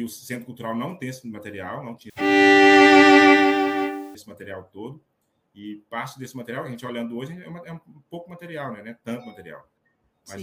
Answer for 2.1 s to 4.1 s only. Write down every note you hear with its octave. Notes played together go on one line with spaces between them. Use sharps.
D4 G4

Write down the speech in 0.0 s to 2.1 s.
o Centro Cultural não tem esse material, não tinha